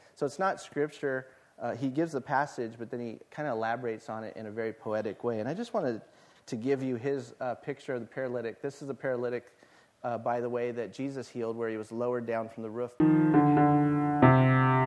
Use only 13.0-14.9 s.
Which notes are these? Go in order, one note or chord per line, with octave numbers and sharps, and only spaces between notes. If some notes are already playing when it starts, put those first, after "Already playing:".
Already playing: D#3 F3
D3
D3
C3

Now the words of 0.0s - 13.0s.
So it's not scripture. Uh, he gives the passage, but then he kind of elaborates on it in a very poetic way. And I just wanted to give you his uh, picture of the paralytic. This is a paralytic uh, by the way, that Jesus healed, where he was lowered down from the roof